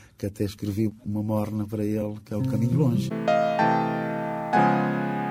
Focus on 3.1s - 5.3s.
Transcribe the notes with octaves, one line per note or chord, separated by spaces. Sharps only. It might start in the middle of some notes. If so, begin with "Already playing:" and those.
Already playing: C3 E3 A3
D#5 F5
C3 E3 A3 G5 A5
C#3 F3 G#3 B3 F#5 G#5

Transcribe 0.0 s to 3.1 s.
que até escrevi uma morna para ele, que é o Caminho Longe.